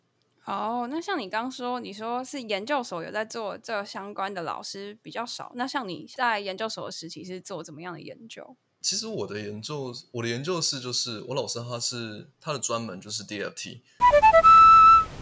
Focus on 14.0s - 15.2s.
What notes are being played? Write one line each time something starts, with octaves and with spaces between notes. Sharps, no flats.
B5
D5
A5
E5
E6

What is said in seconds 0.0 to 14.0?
哦，那像你刚说，你说是研究所有在做这相关的老师比较少，那像你在研究所的时期是做怎么样的研究？其实我的研究，我的研究室就是我老师他是他的专门就是 DFT。